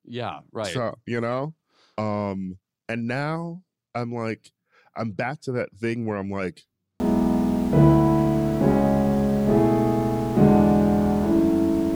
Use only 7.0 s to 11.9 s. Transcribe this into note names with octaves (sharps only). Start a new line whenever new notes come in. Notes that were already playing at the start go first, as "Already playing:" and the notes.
Already playing: B1 B2 G#3 B3 E4
D2 D3 A3 E4 B4
C#2 C#3 G#3 C#4 F#4
B2 A3 E4 G#4
E2 D3 G#3 D4 F#4
F#2 E3 A3 E4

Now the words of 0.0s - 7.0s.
Yeah. Right. So, you know? Um, and now I'm like, I'm back to that thing where I'm like,